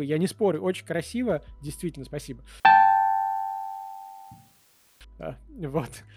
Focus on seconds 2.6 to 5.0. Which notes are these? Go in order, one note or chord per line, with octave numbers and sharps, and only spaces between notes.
G5 A5